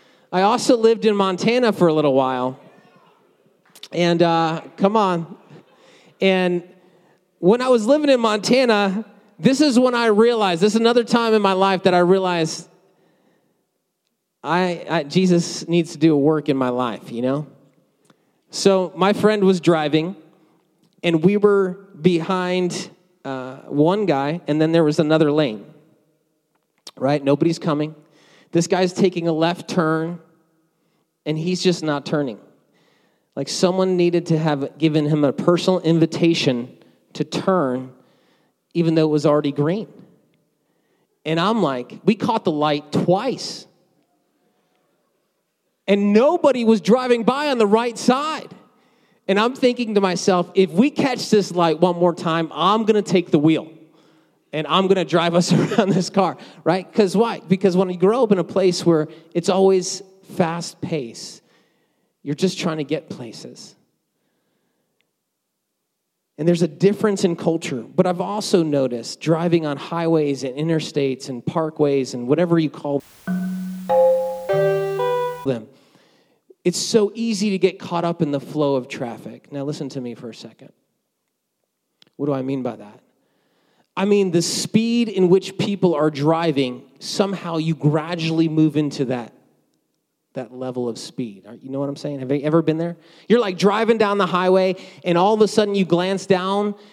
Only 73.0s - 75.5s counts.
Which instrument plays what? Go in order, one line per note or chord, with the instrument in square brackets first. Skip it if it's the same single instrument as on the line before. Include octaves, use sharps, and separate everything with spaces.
[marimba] F#3
C5 F5 G#5
[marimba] D#3 D5 [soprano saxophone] G4
[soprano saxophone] B4